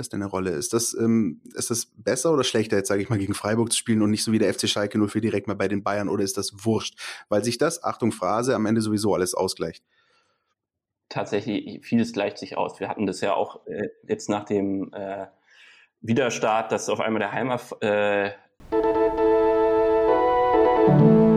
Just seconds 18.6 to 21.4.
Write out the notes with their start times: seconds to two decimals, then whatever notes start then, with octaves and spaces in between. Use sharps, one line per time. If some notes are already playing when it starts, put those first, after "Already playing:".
18.72 E4 A4
18.83 E4 A4
18.95 E4 A4
19.18 E4 A4
20.08 F#4 B4
20.53 E4 A4
20.65 F#4 B4
20.76 E4 A4
20.87 D3 F#3
20.99 E3 A3